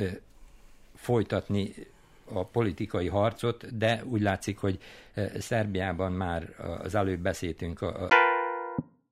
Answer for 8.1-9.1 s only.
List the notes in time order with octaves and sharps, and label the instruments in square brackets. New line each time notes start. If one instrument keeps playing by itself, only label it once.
[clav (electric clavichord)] F4 A#4 B4 G5 A5